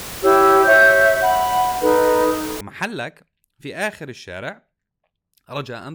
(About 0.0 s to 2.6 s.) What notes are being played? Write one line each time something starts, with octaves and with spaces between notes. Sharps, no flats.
E4 G4 C#5 E6
C#5 E5 G6
F#5 B5
D#4 A4 B4